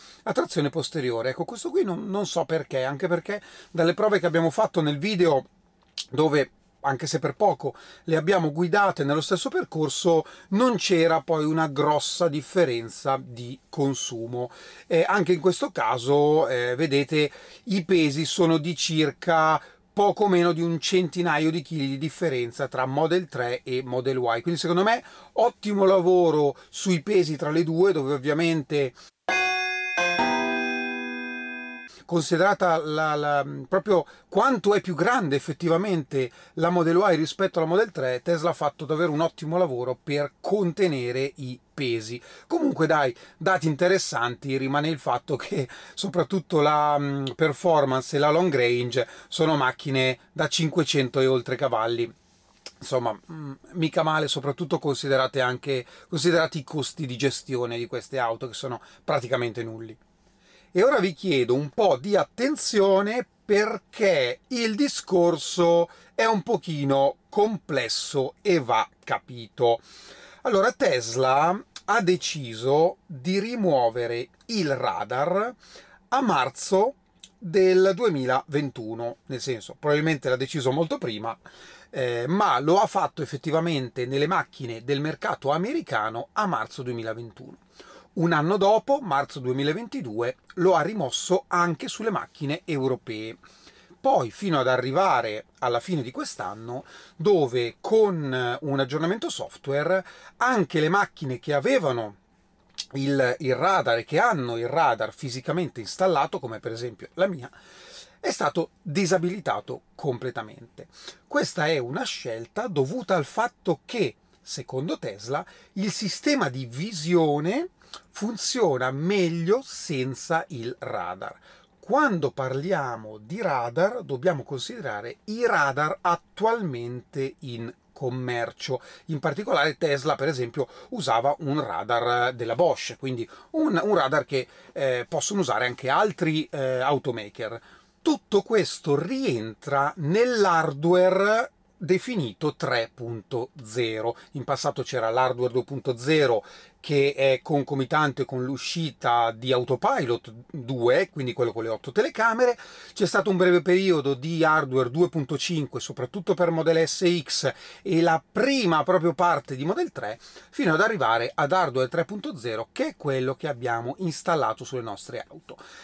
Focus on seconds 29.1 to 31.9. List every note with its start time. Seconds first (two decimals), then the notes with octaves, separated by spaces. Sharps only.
29.29 F#4 G#6 C7 D#7
29.97 F3 G6 D#7
30.19 B3 E4 G4 A#5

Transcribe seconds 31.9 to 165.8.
considerata la, la, proprio quanto è più grande effettivamente la Model Y rispetto alla Model 3, Tesla ha fatto davvero un ottimo lavoro per contenere i pesi. Comunque dai, dati interessanti, rimane il fatto che soprattutto la mm, performance e la long range sono macchine da 500 e oltre cavalli insomma, mm, mica male, soprattutto considerate anche, considerati i costi di gestione di queste auto che sono praticamente nulli. E ora vi chiedo un po' di attenzione perché il discorso è un pochino complesso e va capito. Allora, Tesla ha deciso di rimuovere il radar a marzo del 2021, nel senso probabilmente l'ha deciso molto prima, eh, ma lo ha fatto effettivamente nelle macchine del mercato americano a marzo 2021. Un anno dopo, marzo 2022, lo ha rimosso anche sulle macchine europee. Poi fino ad arrivare alla fine di quest'anno, dove con un aggiornamento software anche le macchine che avevano il, il radar che hanno il radar fisicamente installato, come per esempio la mia, è stato disabilitato completamente. Questa è una scelta dovuta al fatto che, secondo Tesla, il sistema di visione funziona meglio senza il radar. Quando parliamo di radar dobbiamo considerare i radar attualmente in commercio. In particolare Tesla, per esempio, usava un radar della Bosch, quindi un, un radar che eh, possono usare anche altri eh, automaker. Tutto questo rientra nell'hardware definito 3.0. In passato c'era l'hardware 2.0 che è concomitante con l'uscita di Autopilot 2, quindi quello con le 8 telecamere. C'è stato un breve periodo di hardware 2.5, soprattutto per Model SX e la prima proprio parte di Model 3, fino ad arrivare ad hardware 3.0, che è quello che abbiamo installato sulle nostre auto.